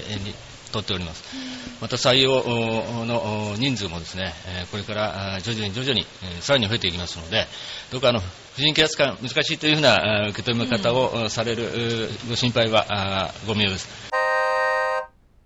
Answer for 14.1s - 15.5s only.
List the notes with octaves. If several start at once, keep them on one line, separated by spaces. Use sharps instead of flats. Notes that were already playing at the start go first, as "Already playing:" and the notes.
C5 D#5 G5 A#5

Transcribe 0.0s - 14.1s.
にとっております。また採用おのお人数もですね、えーこれから徐々に徐々に、えーさらに増えていきますので、どうかあの婦人警察官難しいというふうな受け止め方を、されるご心配はご無用です。